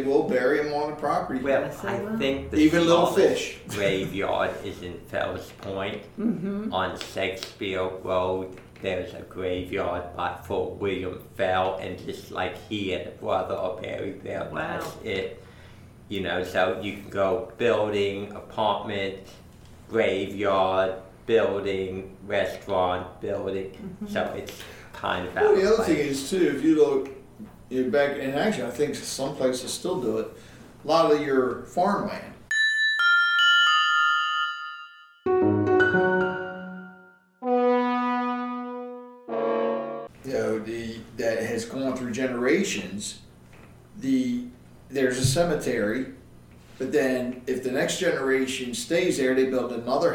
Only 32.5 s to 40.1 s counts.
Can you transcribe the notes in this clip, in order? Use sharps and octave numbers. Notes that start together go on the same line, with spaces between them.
A6
F6
F#7
D#6
F#4
G#2
F#4
F#6
F#3
F6
B3
D2 A#3 E4 C#5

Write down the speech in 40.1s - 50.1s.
you know, the that has gone through generations. The there's a cemetery But then, if the next generation stays there, they build another